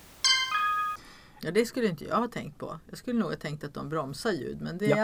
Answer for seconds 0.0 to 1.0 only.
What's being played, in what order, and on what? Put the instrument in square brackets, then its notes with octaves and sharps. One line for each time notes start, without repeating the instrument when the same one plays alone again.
[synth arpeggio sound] C6 G6
[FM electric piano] D#6 G#6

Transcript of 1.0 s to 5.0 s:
Ja det skulle inte jag ha tänkt på. Jag skulle nog ha tänkt att de bromsar ljud men det är Ja.